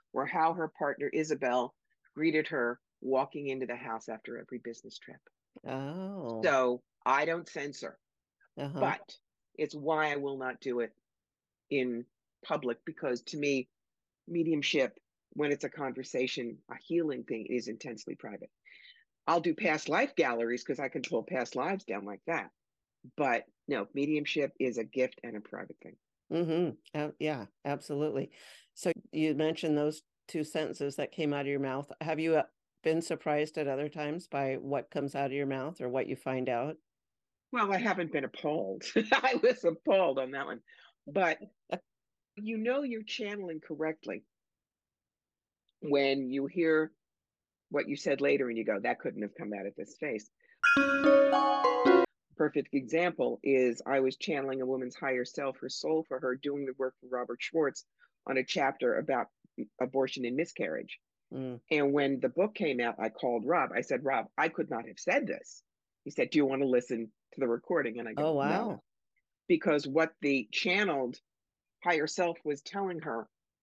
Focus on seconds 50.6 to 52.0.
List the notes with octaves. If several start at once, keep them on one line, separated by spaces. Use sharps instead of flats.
F6 F#6 G#6 D#7
C#4
D#4 C#5
F#5 G#5 C#6
B4 C6
C#4 F4 F#4 B4